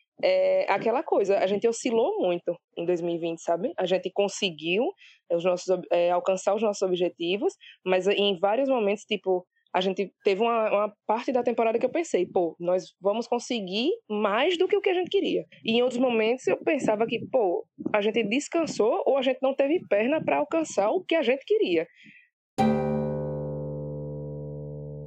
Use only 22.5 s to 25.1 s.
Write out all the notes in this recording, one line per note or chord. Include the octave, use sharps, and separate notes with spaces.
D2 G4 G5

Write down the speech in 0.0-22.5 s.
é aquela coisa, a gente oscilou muito em 2020, sabe? A gente conseguiu os nossos, é, alcançar os nossos objetivos, mas em vários momentos, tipo, a gente teve uma, uma, parte da temporada que eu pensei, pô, nós vamos conseguir mais do que o que a gente queria. E em outros momentos eu pensava que, pô, a gente descansou ou a gente não teve perna para alcançar o que a gente queria.